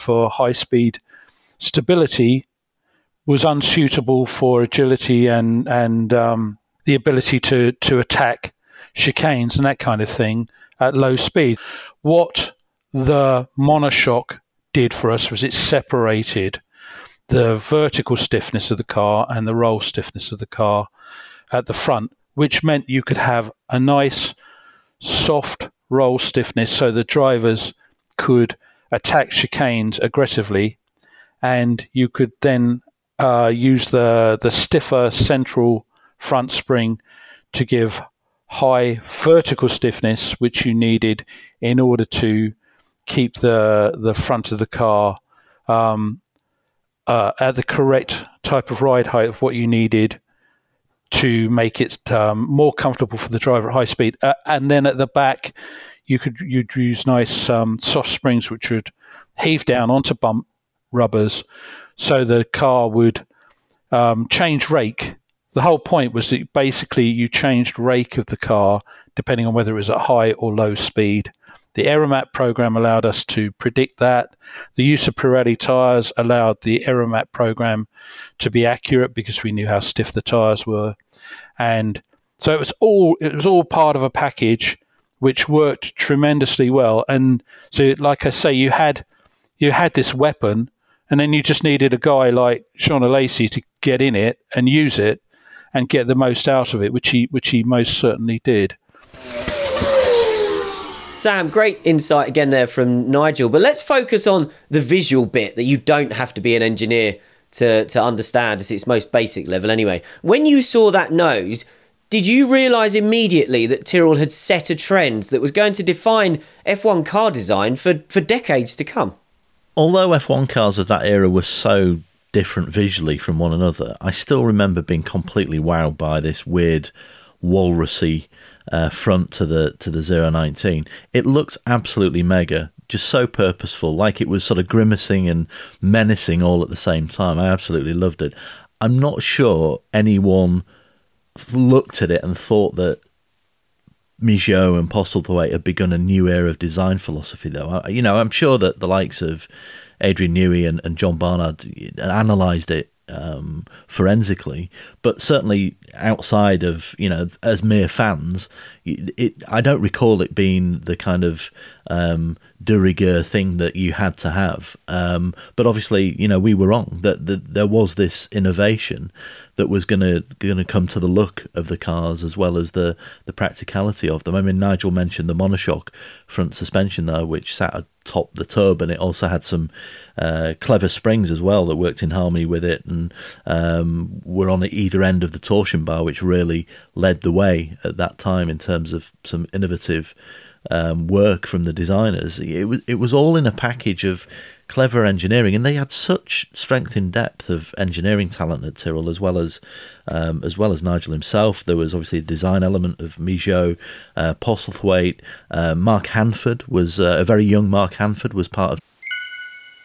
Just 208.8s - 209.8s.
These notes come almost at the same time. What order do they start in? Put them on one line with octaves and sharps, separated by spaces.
C7 C#7 F#6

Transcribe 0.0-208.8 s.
for high speed stability was unsuitable for agility and and um, the ability to to attack chicanes and that kind of thing at low speed. What the monoshock did for us was it separated the vertical stiffness of the car and the roll stiffness of the car at the front, which meant you could have a nice soft roll stiffness so the drivers could attack chicanes aggressively and you could then uh, use the the stiffer central front spring to give high vertical stiffness, which you needed in order to keep the the front of the car um, uh, at the correct type of ride height of what you needed to make it um, more comfortable for the driver at high speed. Uh, and then at the back, you could you'd use nice um, soft springs which would heave down onto bump rubbers, so the car would um, change rake. The whole point was that basically you changed rake of the car depending on whether it was at high or low speed. The Aeromat program allowed us to predict that. The use of Pirelli tyres allowed the Aeromat program to be accurate because we knew how stiff the tyres were, and so it was all it was all part of a package which worked tremendously well. And so, like I say, you had you had this weapon and then you just needed a guy like Jean Alesi to get in it and use it and get the most out of it, which he which he most certainly did. Sam, great insight again there from Nigel. But let's focus on the visual bit that you don't have to be an engineer to, to understand at its most basic level anyway. When you saw that nose, did you realise immediately that Tyrrell had set a trend that was going to define F1 car design for, for decades to come? Although F1 cars of that era were so different visually from one another, I still remember being completely wowed by this weird walrusy uh, front to the to the 019. It looks absolutely mega, just so purposeful, like it was sort of grimacing and menacing all at the same time. I absolutely loved it. I'm not sure anyone looked at it and thought that Migeot and Postlethwaite had begun a new era of design philosophy, though. I, you know, I'm sure that the likes of Adrian Newey and, and John Barnard analysed it um, forensically, but certainly outside of you know as mere fans, it I don't recall it being the kind of um, de rigueur thing that you had to have. Um, but obviously, you know, we were wrong that, that there was this innovation that was going to going to come to the look of the cars as well as the the practicality of them. I mean, Nigel mentioned the monoshock front suspension there, which sat atop the tub, and it also had some uh, clever springs as well that worked in harmony with it, and um, were on either end of the torsion bar, which really led the way at that time in terms of some innovative um, work from the designers. It was it was all in a package of clever engineering, and they had such strength in depth of engineering talent at Tyrrell, as well as um, as well as Nigel himself. There was obviously a design element of Migeot, uh, Postlethwaite, uh, Mark Hanford was uh, a very young Mark Hanford was part of